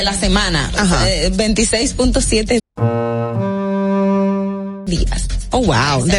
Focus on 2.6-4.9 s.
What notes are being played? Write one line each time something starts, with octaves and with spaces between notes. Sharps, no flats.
A#2
G3